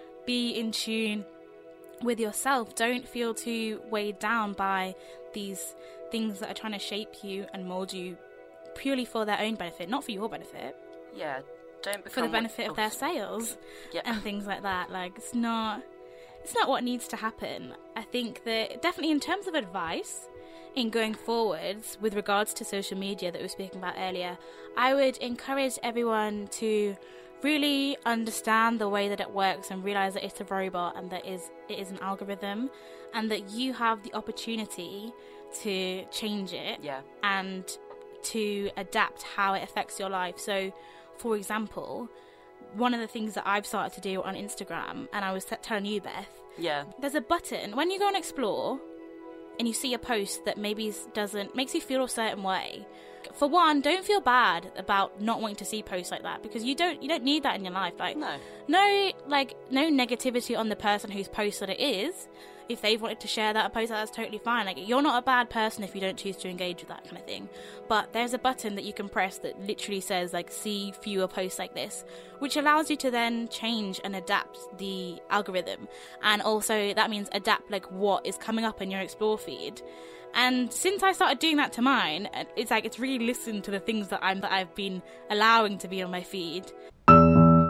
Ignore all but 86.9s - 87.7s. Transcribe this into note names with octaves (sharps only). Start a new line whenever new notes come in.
E2 E6
E2